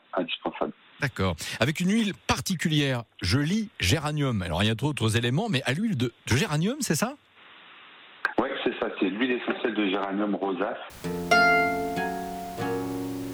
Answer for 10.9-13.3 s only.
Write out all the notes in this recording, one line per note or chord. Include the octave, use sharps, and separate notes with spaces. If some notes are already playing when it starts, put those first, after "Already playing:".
F2
A3 C#4 A4 F5
F#3 G#5
A#2 F#3 C#4